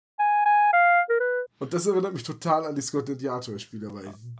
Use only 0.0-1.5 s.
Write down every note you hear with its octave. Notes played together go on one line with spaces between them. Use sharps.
G#5
G#5
F5
A#4
B4